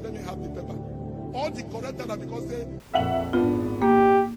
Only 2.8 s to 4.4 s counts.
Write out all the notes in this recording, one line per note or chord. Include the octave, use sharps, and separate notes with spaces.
A#1 F2 A#2 E5 F#5 F#7
G#1 B3 D4 F4
A#3 G4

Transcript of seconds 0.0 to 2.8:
Let me have the paper. All the collateral because they